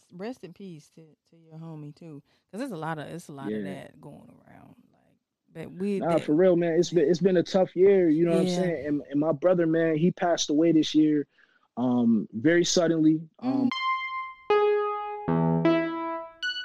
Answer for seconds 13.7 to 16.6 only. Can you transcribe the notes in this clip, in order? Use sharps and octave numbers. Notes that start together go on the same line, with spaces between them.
C6
G#4
E2
E4
F#6